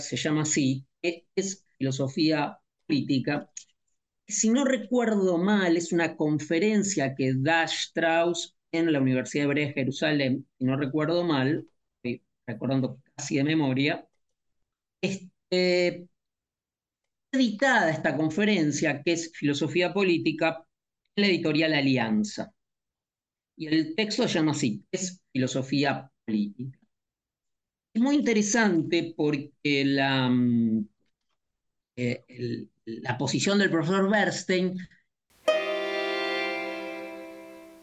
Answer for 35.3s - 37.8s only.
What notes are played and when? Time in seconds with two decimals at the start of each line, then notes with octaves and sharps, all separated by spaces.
35.48 G3 E4 F4 G4 C5 D#5